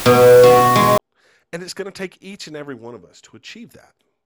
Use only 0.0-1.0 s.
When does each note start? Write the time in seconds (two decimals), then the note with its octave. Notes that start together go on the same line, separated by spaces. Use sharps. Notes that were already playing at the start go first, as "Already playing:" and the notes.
0.06 B2
0.43 F#4
0.76 G#3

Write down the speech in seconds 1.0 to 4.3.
And it's going to take each and every one of us to achieve that.